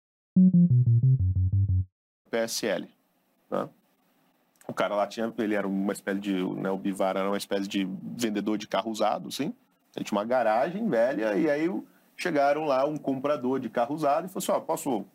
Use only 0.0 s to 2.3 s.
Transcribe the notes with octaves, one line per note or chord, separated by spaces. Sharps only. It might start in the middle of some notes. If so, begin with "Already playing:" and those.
F#3
F3
B2
A#2
C3
F#2
F#2
G2
F#2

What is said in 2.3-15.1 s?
PSL. Né? O cara lá tinha, ele era uma espécie de, né, o Bivar era uma espécie de vendedor de carro usado, assim. Ele tinha uma garagem velha e aí chegaram lá um comprador de carro usado e falou assim, ó, posso